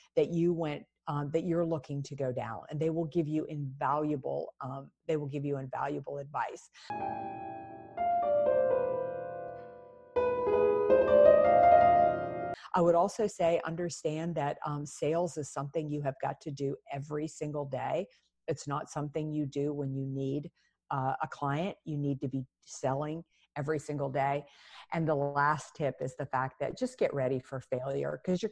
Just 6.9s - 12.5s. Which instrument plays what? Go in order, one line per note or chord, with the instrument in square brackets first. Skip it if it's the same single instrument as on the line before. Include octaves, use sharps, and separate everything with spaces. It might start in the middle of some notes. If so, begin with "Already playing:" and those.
Already playing: [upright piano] G#5
G5
F5
D5
C5
B4
B4
G#4
B4
C5
C5
D5
D#5
F5
F5
D#5
F5